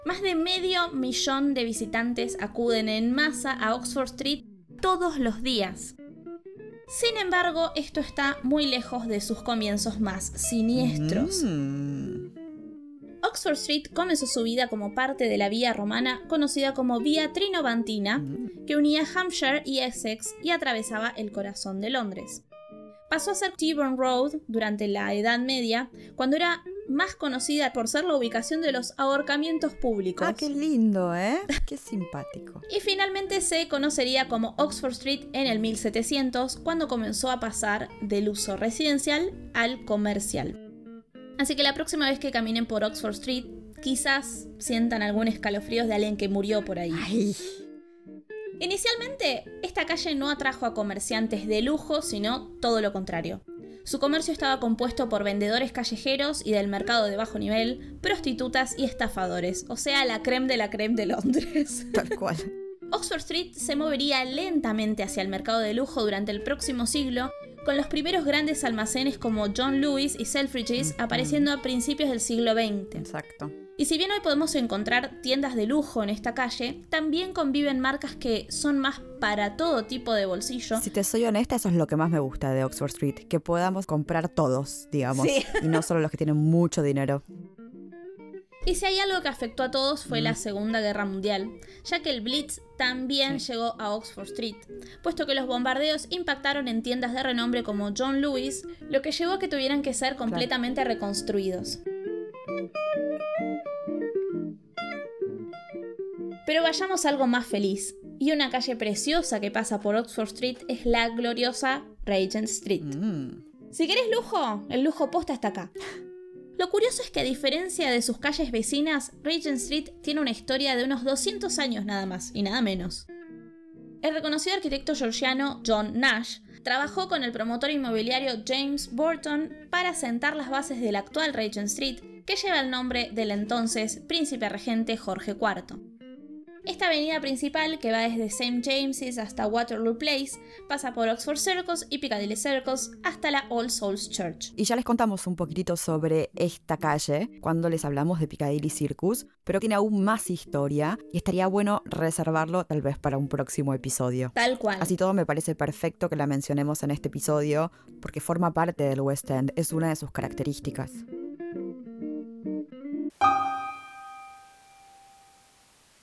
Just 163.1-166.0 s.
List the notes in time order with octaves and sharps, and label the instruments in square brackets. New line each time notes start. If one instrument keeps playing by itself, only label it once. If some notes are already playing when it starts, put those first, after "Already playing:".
[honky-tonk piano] G5 D#6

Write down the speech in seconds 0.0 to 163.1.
Más de medio millón de visitantes acuden en masa a Oxford Street todos los días. Sin embargo, esto está muy lejos de sus comienzos más siniestros. Mm. Oxford Street comenzó su vida como parte de la vía romana conocida como Vía Trinovantina, mm. que unía Hampshire y Essex y atravesaba el corazón de Londres. Pasó a ser Tyburn Road durante la Edad Media, cuando era más conocida por ser la ubicación de los ahorcamientos públicos. Ah, qué lindo, ¿eh? Qué simpático. y finalmente se conocería como Oxford Street en el 1700, cuando comenzó a pasar del uso residencial al comercial. Así que la próxima vez que caminen por Oxford Street, quizás sientan algún escalofrío de alguien que murió por ahí. Inicialmente, esta calle no atrajo a comerciantes de lujo, sino todo lo contrario. Su comercio estaba compuesto por vendedores callejeros y del mercado de bajo nivel, prostitutas y estafadores, o sea, la creme de la creme de Londres. Tal cual. Oxford Street se movería lentamente hacia el mercado de lujo durante el próximo siglo con los primeros grandes almacenes como John Lewis y Selfridges apareciendo a principios del siglo XX. Exacto. Y si bien hoy podemos encontrar tiendas de lujo en esta calle, también conviven marcas que son más para todo tipo de bolsillo. Si te soy honesta, eso es lo que más me gusta de Oxford Street, que podamos comprar todos, digamos, y no solo los que tienen mucho dinero. Y si hay algo que afectó a todos fue la mm. Segunda Guerra Mundial, ya que el Blitz también llegó a Oxford Street, puesto que los bombardeos impactaron en tiendas de renombre como John Lewis, lo que llevó a que tuvieran que ser completamente reconstruidos. Pero vayamos a algo más feliz, y una calle preciosa que pasa por Oxford Street es la gloriosa Regent Street. Mm. Si querés lujo, el lujo posta está acá. Lo curioso es que a diferencia de sus calles vecinas, Regent Street tiene una historia de unos 200 años nada más y nada menos. El reconocido arquitecto georgiano John Nash trabajó con el promotor inmobiliario James Burton para sentar las bases del actual Regent Street, que lleva el nombre del entonces príncipe regente Jorge IV. Esta avenida principal, que va desde St. James's hasta Waterloo Place, pasa por Oxford Circus y Piccadilly Circus hasta la All Souls Church. Y ya les contamos un poquitito sobre esta calle cuando les hablamos de Piccadilly Circus, pero tiene aún más historia y estaría bueno reservarlo tal vez para un próximo episodio. Tal cual. Así todo me parece perfecto que la mencionemos en este episodio porque forma parte del West End, es una de sus características.